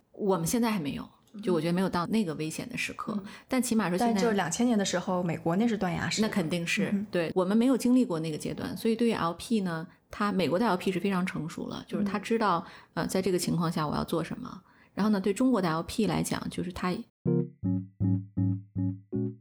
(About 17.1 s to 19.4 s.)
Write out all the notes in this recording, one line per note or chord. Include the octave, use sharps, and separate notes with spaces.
C#3 F3 B3 F4 A#4
G#2 F#3 C#4
G#2 F#3 C#4
G#2 F#3 C#4
G#2 F#3 C#4
A#2 G#3 C#4 F#4